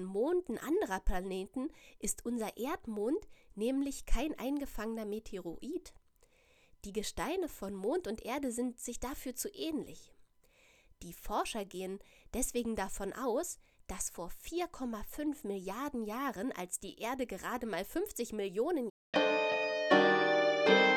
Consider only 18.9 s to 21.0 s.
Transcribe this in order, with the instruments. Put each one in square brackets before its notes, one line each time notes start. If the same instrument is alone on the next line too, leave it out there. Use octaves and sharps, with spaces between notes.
[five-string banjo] D4 A4 C5 [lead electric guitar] D#5
[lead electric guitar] D#5
[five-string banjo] D#3 G3 D4 F#4 [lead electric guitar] D5
[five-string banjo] D#3 G3 C4 D#4 A4 [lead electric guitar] C5